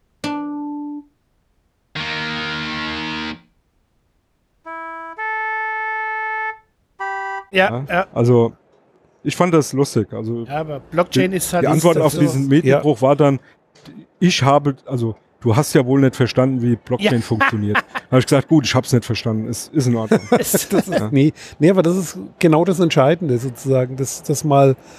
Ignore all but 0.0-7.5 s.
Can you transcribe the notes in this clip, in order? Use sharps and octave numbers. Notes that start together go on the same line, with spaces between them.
D4
D#3 A#3
E4
A4
G4 B5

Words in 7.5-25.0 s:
Ja, ja. ja. Also ich fand das lustig. Also ja, aber Blockchain die, ist halt. Die Antwort auf so diesen Medienbruch ja. war dann, ich habe, also du hast ja wohl nicht verstanden, wie Blockchain ja. funktioniert. Da habe ich gesagt, gut, ich habe es nicht verstanden, ist, ist in Ordnung. ist, ja. nee, nee, aber das ist genau das Entscheidende sozusagen, das, das mal